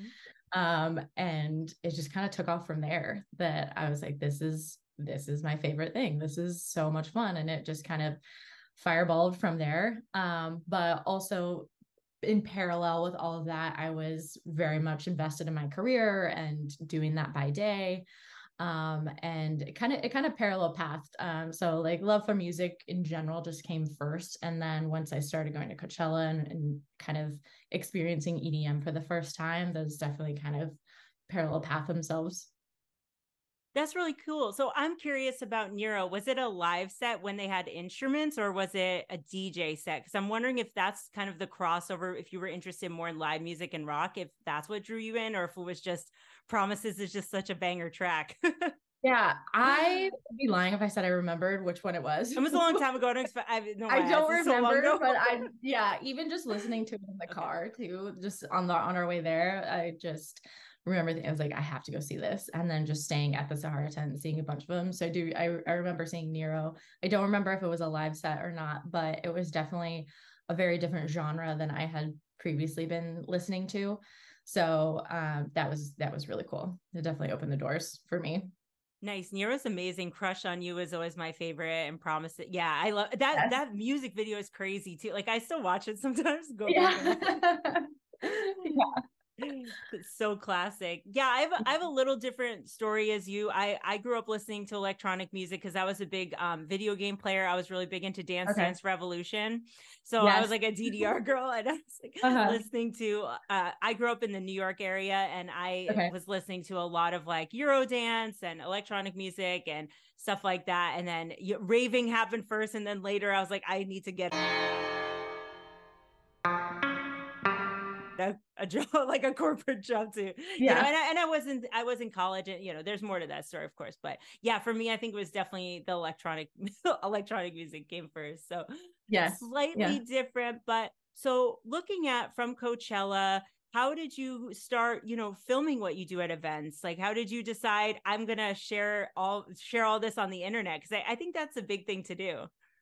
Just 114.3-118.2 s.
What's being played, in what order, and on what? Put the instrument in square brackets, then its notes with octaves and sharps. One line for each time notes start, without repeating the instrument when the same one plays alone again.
[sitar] F2 C3 D#4
[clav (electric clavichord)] F3
C#4
G3